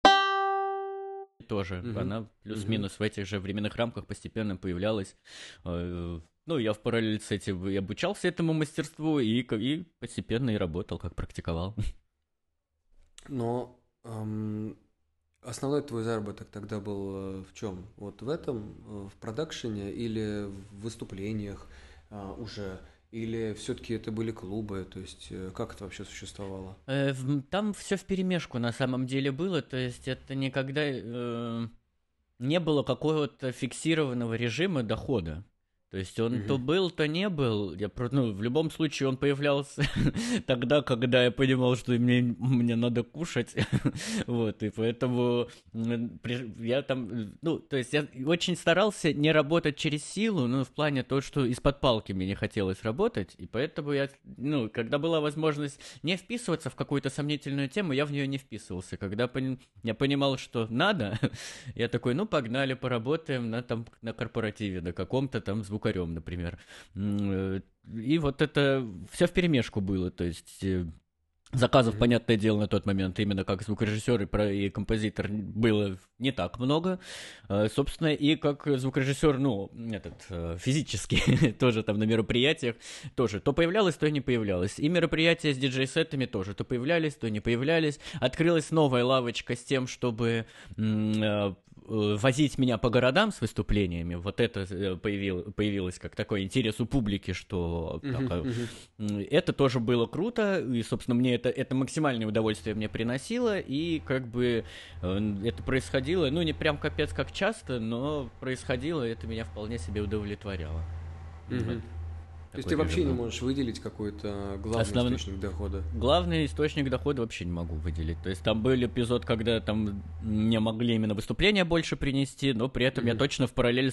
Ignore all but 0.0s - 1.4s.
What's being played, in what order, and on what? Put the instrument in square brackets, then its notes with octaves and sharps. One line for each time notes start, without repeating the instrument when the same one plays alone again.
[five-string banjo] G4